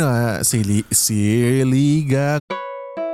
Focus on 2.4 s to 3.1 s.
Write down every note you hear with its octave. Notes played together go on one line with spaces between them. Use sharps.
B4 C#5
E4